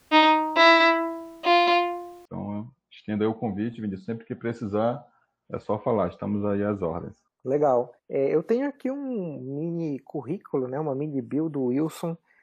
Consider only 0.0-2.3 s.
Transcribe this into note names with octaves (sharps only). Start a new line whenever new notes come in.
D#4
E4
F4